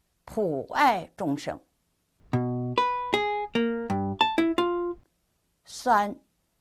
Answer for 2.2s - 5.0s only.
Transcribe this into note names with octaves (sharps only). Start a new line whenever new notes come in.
B2
B4
G#4
A#3
G2
A5
E4
F4